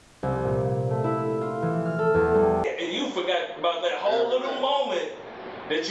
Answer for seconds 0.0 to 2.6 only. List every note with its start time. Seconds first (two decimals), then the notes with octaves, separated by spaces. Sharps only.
0.23 C2
0.45 A#2
0.90 A3
1.04 E4
1.41 F4
1.62 E3
1.85 F6
1.99 A4
2.14 E2
2.34 G3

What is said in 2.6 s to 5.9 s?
yeah. And you forgot about that whole little moment that